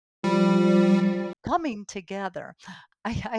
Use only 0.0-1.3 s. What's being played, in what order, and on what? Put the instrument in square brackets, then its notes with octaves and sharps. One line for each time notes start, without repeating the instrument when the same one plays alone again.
[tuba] F3 [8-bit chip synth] G3